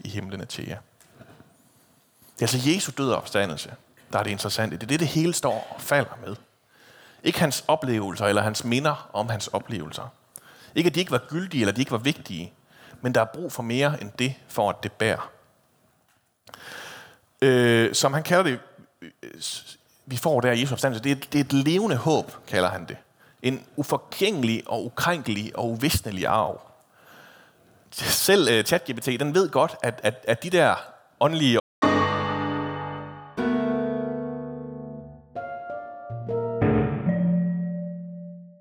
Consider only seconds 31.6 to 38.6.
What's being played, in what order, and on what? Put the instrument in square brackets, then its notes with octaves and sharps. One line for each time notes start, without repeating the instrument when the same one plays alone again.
[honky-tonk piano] G1 G#3 D4 C#6 D6 A#6
[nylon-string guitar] D2 A3 B3 F#4 A#4 E5
[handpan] C#5 F5
D5
A#2
G3 A#4 E5
[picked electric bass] C#2 A2 D3 [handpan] D#3 G3 G#4
[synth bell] F3 D5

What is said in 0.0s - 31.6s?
i himlene til jer. Det er altså Jesu død og opstandelse, der er det interessante. Det er det, det hele står og falder med. Ikke hans oplevelser eller hans minder om hans oplevelser. Ikke at de ikke var gyldige eller de ikke var vigtige, men der er brug for mere end det, for at det bærer. Øh, som han kalder det, øh, vi får der i Jesu opstandelse, det er, det er et levende håb, kalder han det. En uforgængelig og ukrænkelig og uvisnelig arv. Selv uh, ChatGPT, den ved godt, at, at, at de der åndelige